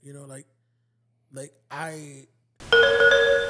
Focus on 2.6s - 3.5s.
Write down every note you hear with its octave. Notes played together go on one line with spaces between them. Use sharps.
A#4
C#5
A#4
C#5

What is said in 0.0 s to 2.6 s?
You know, like, like I,